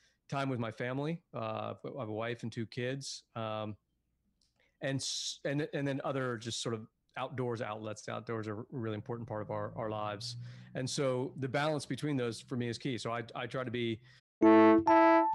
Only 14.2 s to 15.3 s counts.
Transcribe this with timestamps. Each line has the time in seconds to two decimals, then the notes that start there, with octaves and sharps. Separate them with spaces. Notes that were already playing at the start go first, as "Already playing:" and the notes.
14.43 A3 E4
14.87 E4 A5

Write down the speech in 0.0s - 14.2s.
Time with my family. Uh, I have a wife and two kids, um, and and and then other just sort of outdoors outlets. Outdoors are a really important part of our, our lives. And so the balance between those for me is key. So I, I try to be,